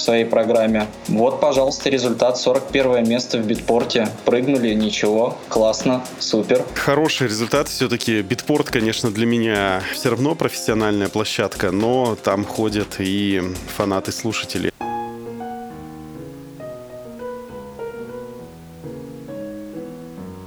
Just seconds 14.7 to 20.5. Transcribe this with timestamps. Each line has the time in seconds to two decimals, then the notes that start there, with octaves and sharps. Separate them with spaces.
14.80 A#2 G#5
15.26 A#3
15.40 F#5
15.70 D#2
16.15 C#3 E3
16.60 B2 D#5
16.90 D#5
17.05 A#3
17.19 B4
17.49 C#2 B4
17.79 A#4
17.94 B2 A#3
18.09 B4
18.39 E2
18.83 C#3 E3 A#3
19.28 G#2 C#5
19.73 E3 B3
20.17 F#2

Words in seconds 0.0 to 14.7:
своей программе. Вот, пожалуйста, результат. 41 место в битпорте. Прыгнули, ничего. Классно, супер. Хороший результат. Все-таки битпорт, конечно, для меня все равно профессиональная площадка, но там ходят и фанаты-слушатели.